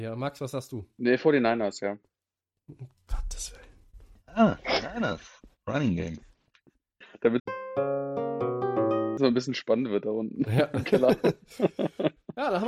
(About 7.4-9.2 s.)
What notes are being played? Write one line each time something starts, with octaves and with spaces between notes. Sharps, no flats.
C5
C#3
A#3
B2
G4
A2
D#5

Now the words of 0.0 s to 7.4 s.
hier. Max, was sagst du? Nee, 49ers, ja. Gottes Willen. Ah, Niners. Running Game. Damit